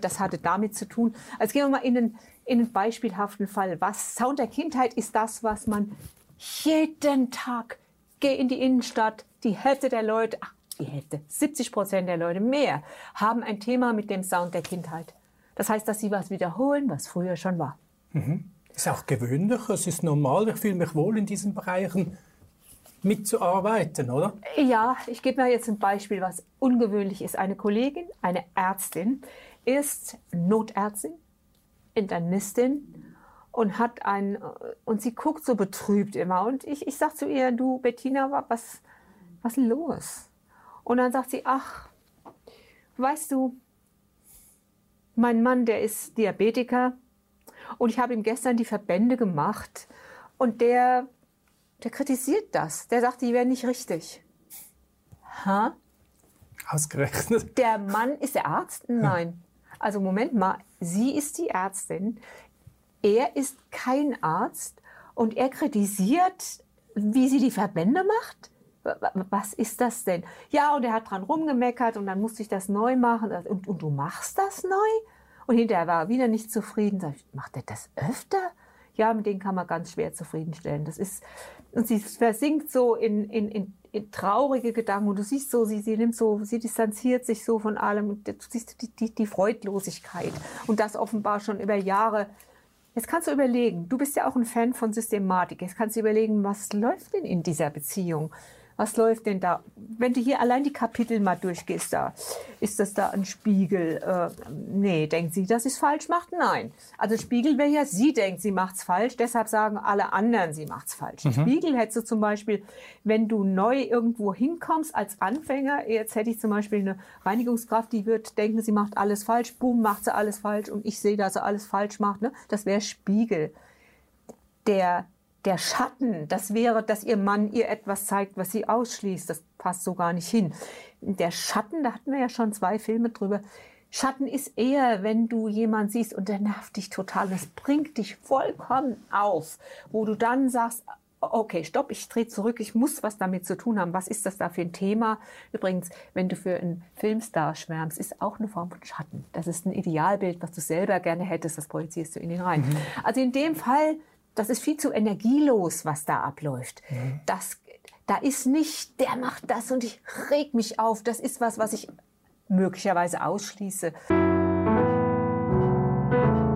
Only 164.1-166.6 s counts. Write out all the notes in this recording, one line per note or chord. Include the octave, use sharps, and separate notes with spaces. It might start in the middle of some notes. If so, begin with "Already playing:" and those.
Already playing: F#2 F#3 E4
A3
A2 E3 B3
C#2 B2 F#3
B3
E2 C#3 E3 A3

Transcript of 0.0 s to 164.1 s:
Das hatte damit zu tun. Also gehen wir mal in den, in den beispielhaften Fall. Was Sound der Kindheit ist das, was man jeden Tag geh in die Innenstadt. Die Hälfte der Leute, ach, die Hälfte, 70 Prozent der Leute mehr haben ein Thema mit dem Sound der Kindheit. Das heißt, dass sie was wiederholen, was früher schon war. Mhm. Ist auch gewöhnlich, es ist normal, ich fühle mich wohl in diesen Bereichen mitzuarbeiten, oder? Ja, ich gebe mir jetzt ein Beispiel, was ungewöhnlich ist. Eine Kollegin, eine Ärztin, ist Notärztin, Internistin und hat ein, und sie guckt so betrübt immer. Und ich, ich sag zu ihr, du Bettina, was, was ist los? Und dann sagt sie, ach, weißt du, mein Mann, der ist Diabetiker, und ich habe ihm gestern die Verbände gemacht und der, der kritisiert das. Der sagt, die wären nicht richtig. Ha? Ausgerechnet. Der Mann ist der Arzt? Nein. Also Moment mal, sie ist die Ärztin. Er ist kein Arzt und er kritisiert, wie sie die Verbände macht? Was ist das denn? Ja, und er hat dran rumgemeckert und dann musste ich das neu machen. Und, und du machst das neu? Und hinterher war er wieder nicht zufrieden. Sag ich, macht er das öfter? Ja, mit denen kann man ganz schwer zufriedenstellen. Das ist, und sie versinkt so in, in, in, in traurige Gedanken und du siehst so, sie, sie nimmt so, sie distanziert sich so von allem und du siehst die, die, die Freudlosigkeit und das offenbar schon über Jahre. Jetzt kannst du überlegen, du bist ja auch ein Fan von Systematik. Jetzt kannst du überlegen, was läuft denn in dieser Beziehung? Was läuft denn da? Wenn du hier allein die Kapitel mal durchgehst, da ist das da ein Spiegel. Äh, nee, denkt sie, dass sie es falsch macht? Nein. Also Spiegel wäre ja, sie denkt, sie macht's falsch, deshalb sagen alle anderen, sie macht's falsch. Mhm. Spiegel hättest du zum Beispiel, wenn du neu irgendwo hinkommst als Anfänger, jetzt hätte ich zum Beispiel eine Reinigungskraft, die wird denken, sie macht alles falsch, boom, macht sie alles falsch und ich sehe, dass sie alles falsch macht. Ne? Das wäre Spiegel. Der der Schatten, das wäre, dass ihr Mann ihr etwas zeigt, was sie ausschließt. Das passt so gar nicht hin. Der Schatten, da hatten wir ja schon zwei Filme drüber. Schatten ist eher, wenn du jemand siehst und der nervt dich total, das bringt dich vollkommen auf, wo du dann sagst, okay, stopp, ich drehe zurück, ich muss was damit zu tun haben. Was ist das da für ein Thema? Übrigens, wenn du für einen Filmstar schwärmst, ist auch eine Form von Schatten. Das ist ein Idealbild, was du selber gerne hättest, das projizierst du in ihn rein. Mhm. Also in dem Fall das ist viel zu energielos, was da abläuft. Mhm. Das, da ist nicht, der macht das und ich reg mich auf. Das ist was, was ich möglicherweise ausschließe,